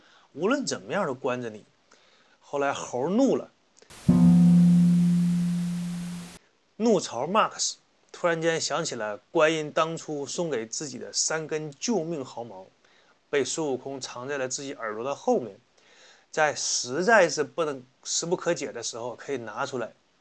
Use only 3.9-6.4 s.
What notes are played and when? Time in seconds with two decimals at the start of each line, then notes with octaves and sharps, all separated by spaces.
4.09 F3 B3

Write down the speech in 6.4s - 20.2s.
怒朝 Max，突然间想起了观音当初送给自己的三根救命毫毛，被孙悟空藏在了自己耳朵的后面，在实在是不能时不可解的时候，可以拿出来